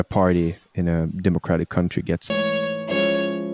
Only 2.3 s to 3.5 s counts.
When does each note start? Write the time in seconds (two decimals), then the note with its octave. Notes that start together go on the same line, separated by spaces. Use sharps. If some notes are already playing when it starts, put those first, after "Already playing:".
Already playing: G#2 E3 A3 C#5
2.88 F3 G#3 C#4 E4 C#5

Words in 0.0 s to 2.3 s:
party in a democratic country gets